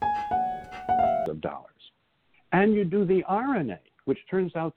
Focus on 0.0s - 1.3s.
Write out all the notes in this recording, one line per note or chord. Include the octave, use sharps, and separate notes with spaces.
G#5
F#5
F#5
F5
E5